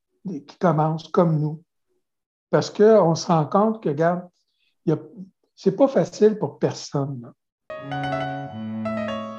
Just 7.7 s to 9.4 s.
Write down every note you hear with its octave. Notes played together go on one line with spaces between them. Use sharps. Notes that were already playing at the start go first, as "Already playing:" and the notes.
Already playing: C#5 D#5
C#3
F#5
F#5
E5
F#5
A2
E5
D#5
C#5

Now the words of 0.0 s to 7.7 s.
qui commencent comme nous. parce qu'on se rend compte que, regarde, c'est pas facile pour personne.